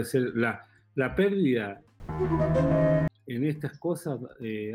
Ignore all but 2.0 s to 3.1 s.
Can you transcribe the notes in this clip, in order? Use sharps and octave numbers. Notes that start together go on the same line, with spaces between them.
D#2
F#4
D#2
E4
E3 D#5
C#3 C5
D#2 D#5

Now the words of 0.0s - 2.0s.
ser la, la, pérdida